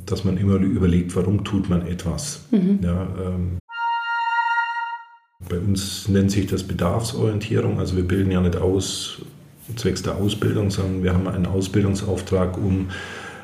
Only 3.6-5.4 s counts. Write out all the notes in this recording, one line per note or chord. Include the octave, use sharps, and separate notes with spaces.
A#5 F6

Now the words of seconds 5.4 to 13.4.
bei uns nennt sich das Bedarfsorientierung. Also wir bilden ja nicht aus zwecks der Ausbildung, sondern wir haben einen Ausbildungsauftrag, um